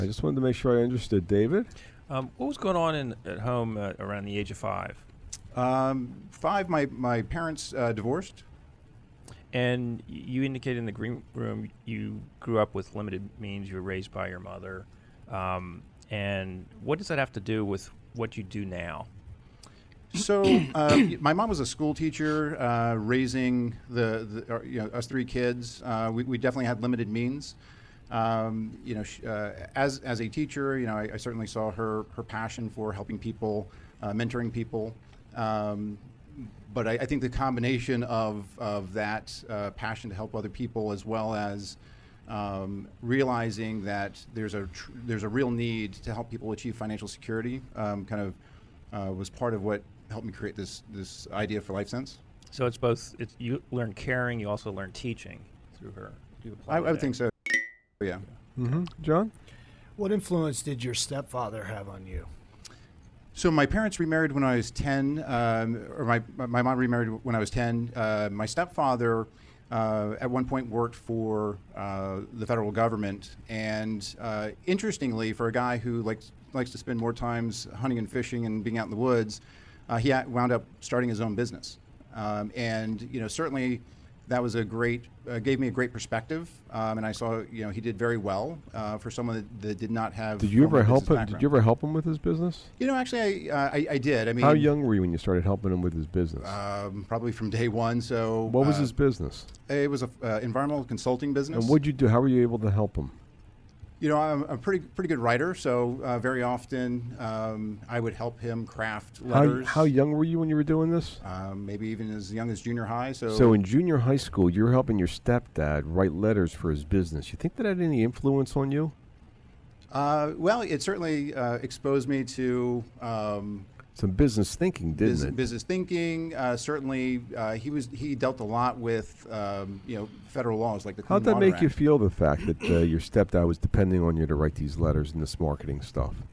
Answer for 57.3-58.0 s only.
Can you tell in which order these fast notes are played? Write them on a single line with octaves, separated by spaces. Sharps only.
C#7 A#6 B6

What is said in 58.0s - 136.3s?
Yeah. Mm-hmm. John, what influence did your stepfather have on you? So my parents remarried when I was ten, um, or my my mom remarried when I was ten. Uh, my stepfather. Uh, at one point worked for uh, the federal government, and uh, interestingly, for a guy who likes likes to spend more times hunting and fishing and being out in the woods, uh, he wound up starting his own business. Um, and you know, certainly that was a great uh, gave me a great perspective, um, and I saw you know he did very well uh, for someone that, that, did not have. Did you ever help him? Background. Did you ever help him with his business? You know, actually, I, uh, I, I did. I mean, how young were you when you started helping him with his business? Um, probably from day one. So, what was his business? It was an uh, environmental consulting business. And what did you do? How were you able to help him? You know, I'm a pretty pretty good writer, so uh, very often um, I would help him craft How, letters. how young were you when you were doing this? Um, maybe even as young as junior high. So, So in junior high school, you're helping your stepdad write letters for his business. You think that had any influence on you? uh, well, it certainly uh, exposed me to um, Some business thinking, didn't business, it? business thinking. Uh, certainly, uh, he was he dealt a lot with um, you know federal laws like the. How'd that Water make you feel? The fact that uh, your stepdad was depending on you to write these letters and this marketing stuff.